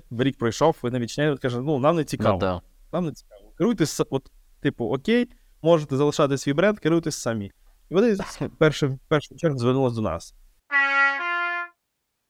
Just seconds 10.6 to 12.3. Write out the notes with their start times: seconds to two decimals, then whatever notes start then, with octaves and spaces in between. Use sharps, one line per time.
10.72 C#4
11.19 F4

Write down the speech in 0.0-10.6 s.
Рік пройшов, ви не відчиняєте, каже, ну нам не цікаво. Ну. Нам не цікаво. Керуйтесь, от, типу, окей, можете залишати свій бренд, керуйтесь самі. І вони в першу, в першу чергу звернулися до нас.